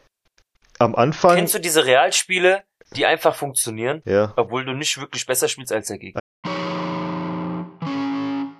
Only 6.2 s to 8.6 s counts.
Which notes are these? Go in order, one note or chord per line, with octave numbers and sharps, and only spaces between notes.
F3 D#4 G4 C#5
E3 C#4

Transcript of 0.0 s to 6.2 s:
am Anfang, Kennst du diese Realspiele, die einfach funktionieren, ja, obwohl du nicht wirklich besser spielst als der Gegner?